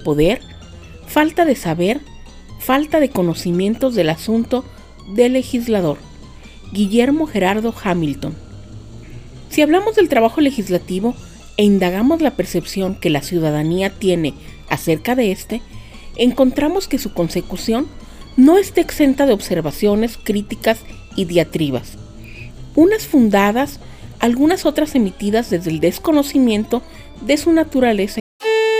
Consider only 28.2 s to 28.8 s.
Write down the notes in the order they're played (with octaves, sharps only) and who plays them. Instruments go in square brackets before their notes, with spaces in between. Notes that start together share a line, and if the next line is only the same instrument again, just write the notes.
[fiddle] A4